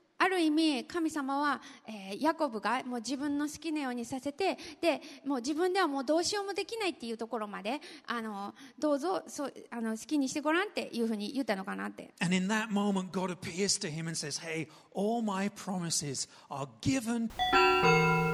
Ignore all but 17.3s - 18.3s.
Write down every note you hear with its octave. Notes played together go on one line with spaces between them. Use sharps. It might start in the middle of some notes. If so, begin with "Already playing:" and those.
F#5
D4 F#4 B5 G6 E7 F7
E3 A#4 B5 F6 E7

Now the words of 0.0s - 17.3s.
ある意味、神様は、えーヤコブがもう自分の好きなようにさせて、で、もう自分ではもうどうしようもできないっていうところまで、あの、どうぞ、そう、あの、好きにしてごらんっていうふうに言ったのかなって。And in that moment, God appears to him and says, Hey, all my promises are given